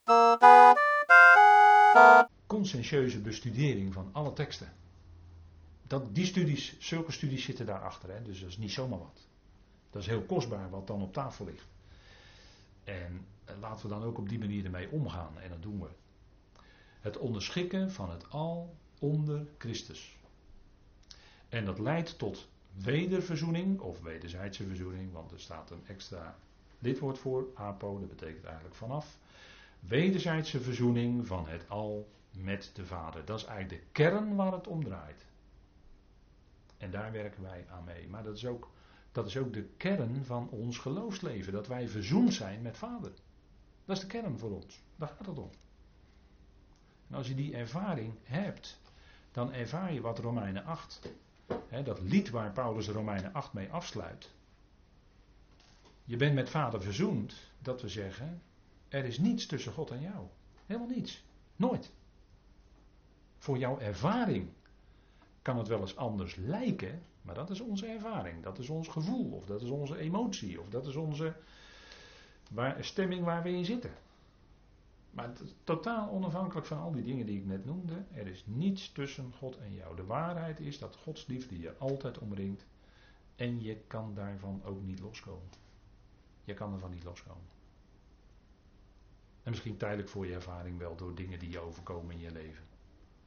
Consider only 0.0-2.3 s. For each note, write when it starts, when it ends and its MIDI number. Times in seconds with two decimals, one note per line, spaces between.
0.08 0.34 58
0.08 0.34 88
0.42 0.71 59
0.42 0.71 68
0.42 0.71 71
0.76 1.02 74
1.10 1.34 72
1.10 1.34 77
1.35 1.93 68
1.35 1.93 78
1.95 2.21 57
1.95 2.21 59
1.95 2.21 70